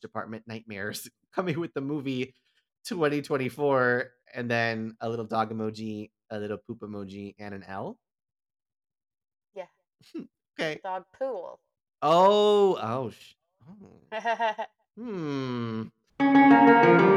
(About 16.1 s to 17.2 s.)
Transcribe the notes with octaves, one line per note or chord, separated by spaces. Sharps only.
C#4
C#4
A#3
A#3
F3
G3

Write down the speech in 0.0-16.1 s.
department nightmares, coming with the movie 2024 and then a little dog emoji, a little poop emoji, and an L. Yeah. Okay. Dog pool. Oh, oh, sh- oh. Hmm.